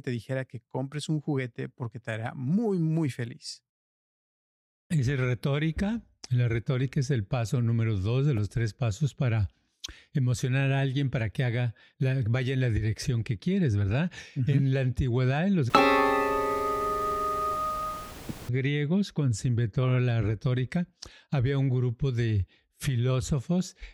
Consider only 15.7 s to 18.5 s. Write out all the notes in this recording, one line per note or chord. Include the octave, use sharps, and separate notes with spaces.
C4 C#4 G4 G#4 D#5 A5 C#6 E6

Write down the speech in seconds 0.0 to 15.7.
te dijera que compres un juguete porque te hará muy, muy feliz. Es retórica. La retórica es el paso número dos de los tres pasos para emocionar a alguien para que haga vaya en la dirección que quieres, ¿verdad? En la antigüedad, en los